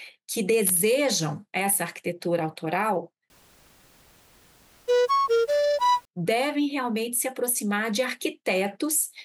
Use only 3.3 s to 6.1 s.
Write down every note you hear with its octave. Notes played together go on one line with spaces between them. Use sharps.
B4
C#6
A#4
D5
B5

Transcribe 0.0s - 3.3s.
que desejam essa arquitetura autoral,